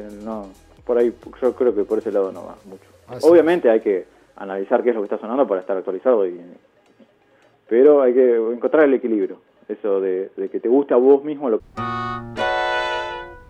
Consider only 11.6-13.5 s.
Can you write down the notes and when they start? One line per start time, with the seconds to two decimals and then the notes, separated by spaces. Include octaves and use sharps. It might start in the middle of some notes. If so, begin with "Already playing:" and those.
11.77 A#2 F#4 D#6
12.37 F4 A4 B4 C#5 D#5 F#5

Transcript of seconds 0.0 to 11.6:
No, por ahí yo creo que por ese lado no va mucho. Ah, Obviamente hay que analizar qué es lo que está sonando para estar actualizado, y, pero hay que encontrar el equilibrio, eso de que te guste a vos mismo lo